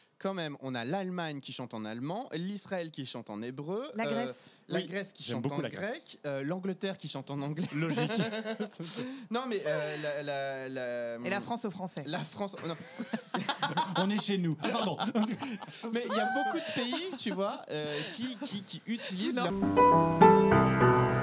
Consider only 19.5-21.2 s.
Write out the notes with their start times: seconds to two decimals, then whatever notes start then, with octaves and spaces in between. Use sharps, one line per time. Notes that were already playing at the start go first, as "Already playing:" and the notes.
Already playing: G3
19.62 G2
19.77 B4 B5
19.92 E3
20.21 G3 A4 A5
20.51 C2
20.81 B2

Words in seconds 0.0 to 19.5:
quand même, on a l'Allemagne qui chante en allemand, l'Israël qui chante en hébreu, La euh, Grèce. la Oui, Grèce qui chante beaucoup en la grec, euh, l'Angleterre qui chante en anglais. Logique. Non mais euh, la, la- la- Et la France aux Français. La France. non. on est chez nous. Pardon. Mais il y a beaucoup de pays, tu vois, euh, qui, qui, qui utilisent leur